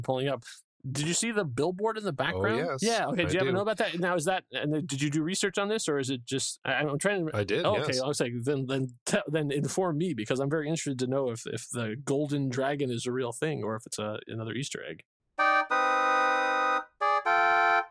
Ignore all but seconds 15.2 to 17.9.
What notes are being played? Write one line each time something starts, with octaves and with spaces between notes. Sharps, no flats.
D#4 D5 G5
C4 D#4 B4 D#6
G#4 D5
F4 A4 G5